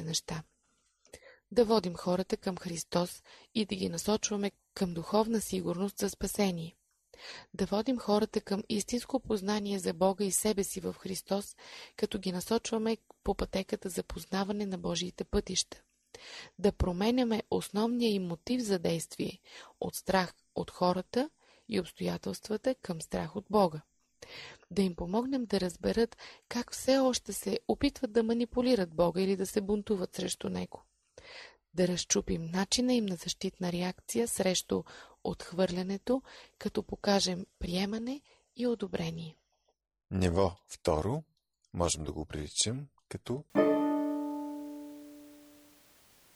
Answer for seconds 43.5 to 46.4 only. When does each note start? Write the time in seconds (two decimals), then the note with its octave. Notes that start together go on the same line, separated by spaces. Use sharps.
43.55 D4 A4 D#5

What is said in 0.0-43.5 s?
неща. Да водим хората към Христос и да ги насочваме към духовна сигурност за спасение– да водим хората към истинско познание за Бога и себе си в Христос, като ги насочваме по пътеката за познаване на Божиите пътища. Да променяме основния им мотив за действие от страх от хората и обстоятелствата към страх от Бога. Да им помогнем да разберат как все още се опитват да манипулират Бога или да се бунтуват срещу Него да разчупим начина им на защитна реакция срещу отхвърлянето, като покажем приемане и одобрение. Ниво второ можем да го приличим като